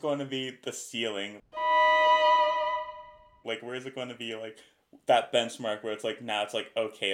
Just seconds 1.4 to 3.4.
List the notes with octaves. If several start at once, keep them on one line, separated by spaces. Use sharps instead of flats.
D#5 B5